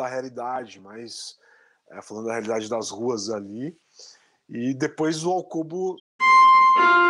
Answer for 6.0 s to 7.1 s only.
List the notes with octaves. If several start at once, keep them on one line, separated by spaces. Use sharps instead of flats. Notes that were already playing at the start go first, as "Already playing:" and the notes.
C6
F4